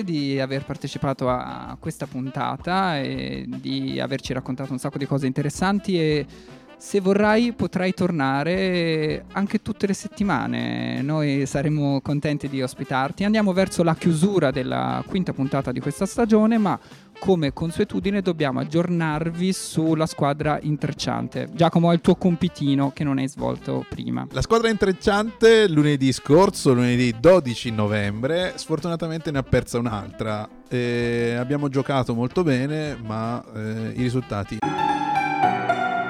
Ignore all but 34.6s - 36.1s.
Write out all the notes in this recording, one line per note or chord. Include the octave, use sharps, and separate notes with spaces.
D#2 D3 F#3 G#5
A5
G#5
G5
B1 B2 G3 F#5
F5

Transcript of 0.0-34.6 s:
di aver partecipato a questa puntata e di averci raccontato un sacco di cose interessanti e se vorrai potrai tornare anche tutte le settimane. Noi saremo contenti di ospitarti. Andiamo verso la chiusura della quinta puntata di questa stagione, ma come consuetudine dobbiamo aggiornarvi sulla squadra intrecciante. Giacomo ha il tuo compitino che non hai svolto prima. La squadra intrecciante lunedì scorso, lunedì 12 novembre, sfortunatamente ne ha persa un'altra. Eh, abbiamo giocato molto bene, ma eh, i risultati